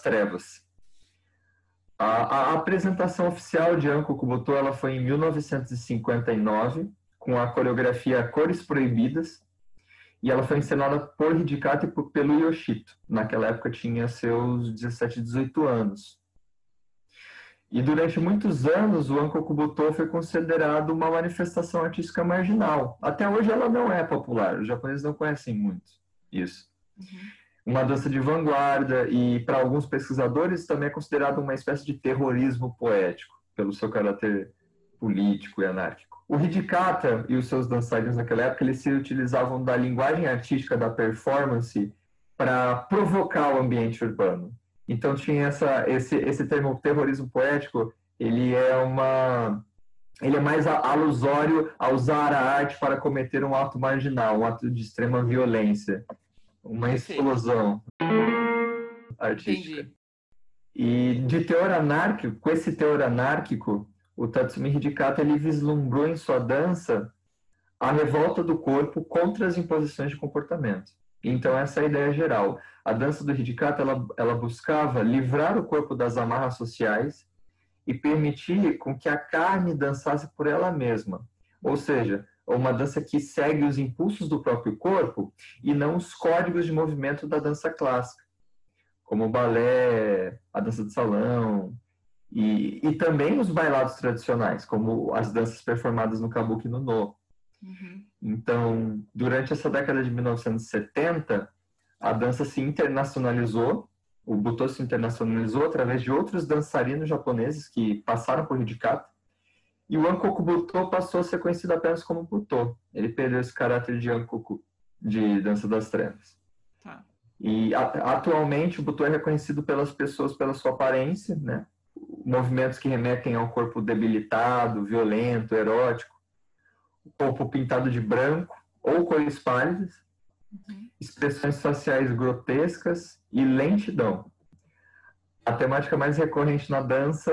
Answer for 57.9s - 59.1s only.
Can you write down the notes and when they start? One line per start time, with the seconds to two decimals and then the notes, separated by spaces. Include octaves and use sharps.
58.01 E3
58.10 A3
58.19 A#2
58.27 A#3